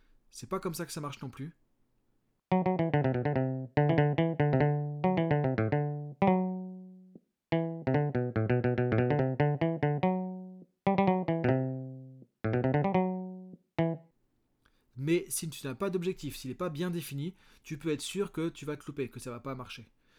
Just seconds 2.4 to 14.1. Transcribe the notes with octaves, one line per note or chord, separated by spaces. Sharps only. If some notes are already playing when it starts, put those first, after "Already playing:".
F#3
F#3
E3
D3
C3
B2
D3
C3
D3
E3
D3
E3
D3
C3
D3
F#3
E3
D3
C3
A2
D3
G3
F#3
E3
C3
D3
B2
A2
B2
B2
B2
A2
B2
D3
C3
D3
E3
D3
F#3
G3
G3
F#3
E3
B2
C3
A2
B2
C3
D3
G3
F#3
E3